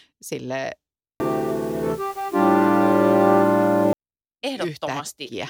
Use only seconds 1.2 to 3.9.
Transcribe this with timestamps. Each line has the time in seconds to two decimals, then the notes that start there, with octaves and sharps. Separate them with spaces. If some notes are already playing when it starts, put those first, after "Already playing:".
Already playing: D2 C3 E3 A3 G4
1.82 A4
1.99 G4
2.16 G4
2.33 A2 G3 D4 F4 G4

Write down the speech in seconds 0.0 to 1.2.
sille